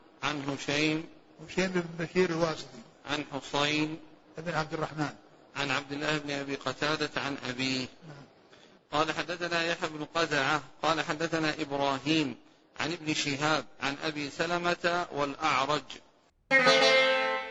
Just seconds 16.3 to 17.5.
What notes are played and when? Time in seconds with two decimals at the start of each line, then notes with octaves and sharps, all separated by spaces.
16.51 C4
16.59 B3
16.66 A3 C4
16.81 A3 C4